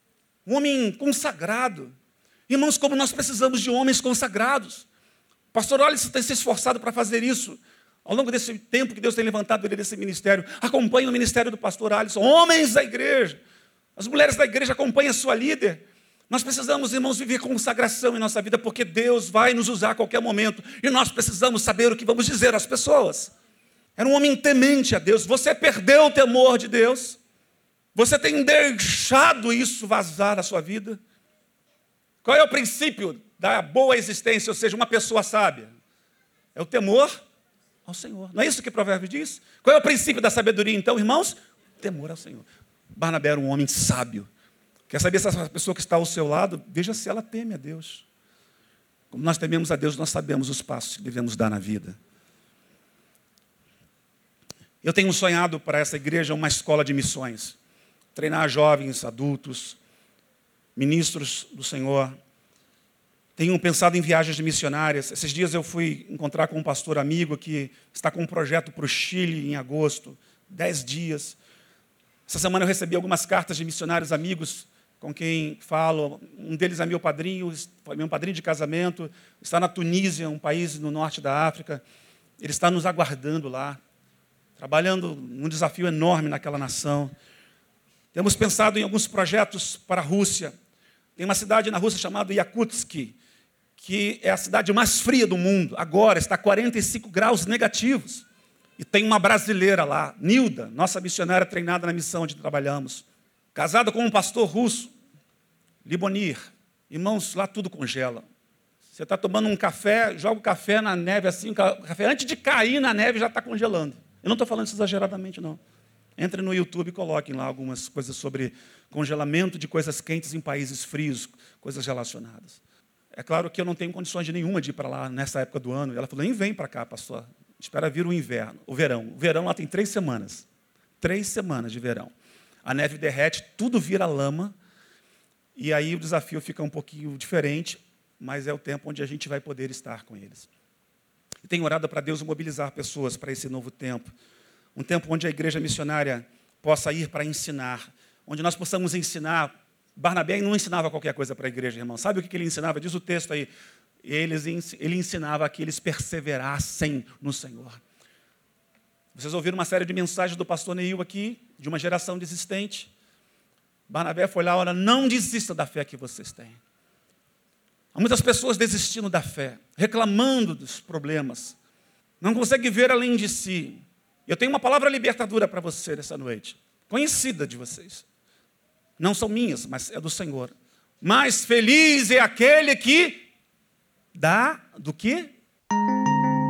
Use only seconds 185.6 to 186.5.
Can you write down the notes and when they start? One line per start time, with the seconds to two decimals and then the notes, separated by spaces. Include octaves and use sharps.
185.71 G#3 A#5
185.88 C4
186.06 D3 A#5
186.24 C4